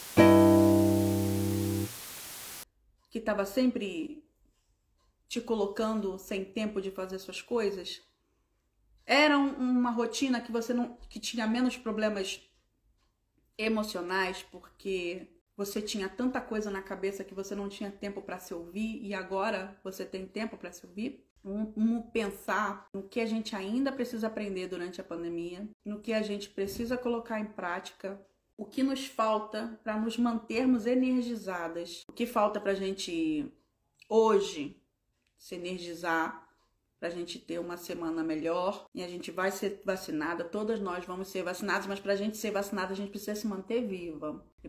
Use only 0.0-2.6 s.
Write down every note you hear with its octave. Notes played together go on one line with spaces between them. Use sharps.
G2 E4 D#5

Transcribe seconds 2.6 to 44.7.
que estava sempre te colocando sem tempo de fazer suas coisas? Era uma rotina que você não que tinha menos problemas emocionais porque você tinha tanta coisa na cabeça que você não tinha tempo para se ouvir e agora você tem tempo para se ouvir? Vamos pensar no que a gente ainda precisa aprender durante a pandemia, no que a gente precisa colocar em prática, o que nos falta para nos mantermos energizadas, o que falta para a gente hoje se energizar para a gente ter uma semana melhor e a gente vai ser vacinada, todas nós vamos ser vacinadas, mas para a gente ser vacinada a gente precisa se manter viva. E